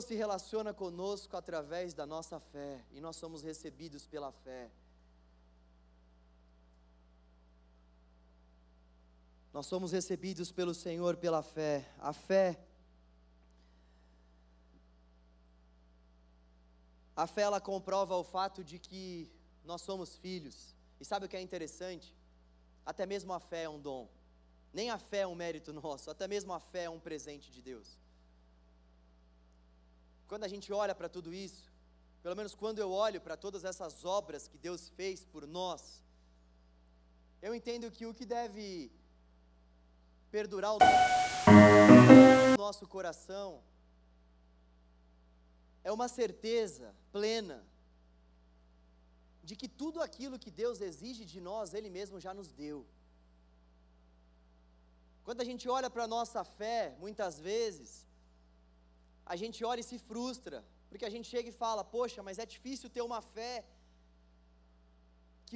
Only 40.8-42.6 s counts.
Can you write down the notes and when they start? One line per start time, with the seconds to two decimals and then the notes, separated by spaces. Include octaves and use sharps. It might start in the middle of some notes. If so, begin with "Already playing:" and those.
40.81 F#5
41.47 G#2
41.89 B2
42.09 C4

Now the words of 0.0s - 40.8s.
se relaciona conosco através da nossa fé e nós somos recebidos pela fé. Nós somos recebidos pelo Senhor pela fé. A fé A fé ela comprova o fato de que nós somos filhos. E sabe o que é interessante? Até mesmo a fé é um dom. Nem a fé é um mérito nosso, até mesmo a fé é um presente de Deus. Quando a gente olha para tudo isso, pelo menos quando eu olho para todas essas obras que Deus fez por nós, eu entendo que o que deve perdurar o